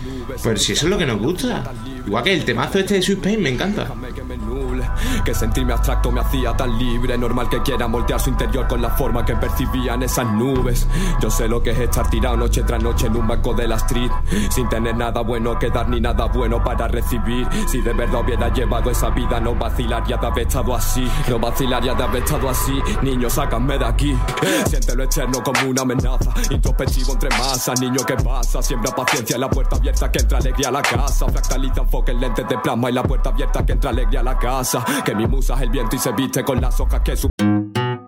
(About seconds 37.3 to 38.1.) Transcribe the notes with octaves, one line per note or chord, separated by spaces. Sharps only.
G#2
B2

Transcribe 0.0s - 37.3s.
Pero si eso es lo que nos gusta. Igual que el temazo este de Sweet Pain me encanta. Que sentirme abstracto me hacía tan libre. Normal que quiera moldear su interior con la forma que percibían esas nubes. Yo sé lo que es estar tirado noche tras noche en un banco de la street. Sin tener nada bueno que dar ni nada bueno para recibir. Si de verdad hubiera llevado esa vida no vacilaría de haber estado así. No vacilaría de haber estado así. Niño, sácame de aquí. Siente lo externo como una amenaza. Introspectivo entre masas Niño, ¿qué pasa? Siembra paciencia en la puerta abierta que entra alegría a la casa. Fractaliza enfoque en lentes de plasma y la puerta abierta que entra alegría a la casa Que mi musa es el viento y se viste con las hojas que su